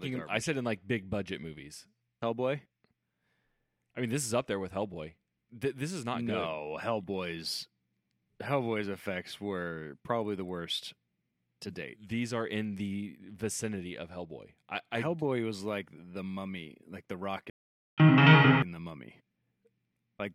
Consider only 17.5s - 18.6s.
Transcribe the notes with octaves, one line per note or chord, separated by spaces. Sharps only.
D#3
C3
C#3
D#3
C#3
C3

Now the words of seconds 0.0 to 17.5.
the talking. I said in like big budget movies. Hellboy. I mean, this is up there with Hellboy. Th- this is not good. no, Hellboy's Hellboy's effects were probably the worst to date. These are in the vicinity of Hellboy. I, I Hellboy was like the mummy, like the rock